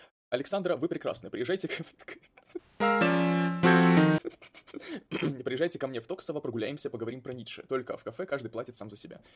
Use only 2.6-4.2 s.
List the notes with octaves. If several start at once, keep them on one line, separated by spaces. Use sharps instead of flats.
G#3 A#4 F5 E6
F3 C#4 D5 E7
F3 C4 F#4 A4 G6 G#6
D#3 D#4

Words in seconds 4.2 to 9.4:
приезжайте ко мне в Токсово, прогуляемся, поговорим про Ницше. Только в кафе каждый платит сам за себя.